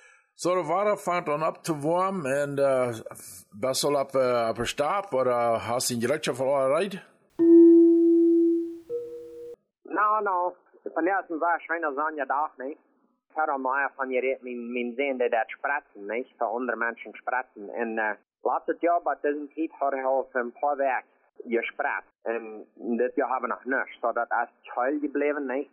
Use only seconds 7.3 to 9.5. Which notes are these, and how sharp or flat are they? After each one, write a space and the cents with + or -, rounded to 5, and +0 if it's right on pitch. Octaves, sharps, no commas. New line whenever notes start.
E4 +35
A#4 +40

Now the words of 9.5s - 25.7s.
No, no. Van eerst was schijnen zijn je dag, nee? Ik had al maar van je reed mijn, mijn zin dat spratzen, nee? Voor andere mensen spratzen. En uh, laatste jaar, bij deze tijd, had ik al een paar weken gesprat. En dit jaar hebben we nog niks. So dat is child gebleven, nee?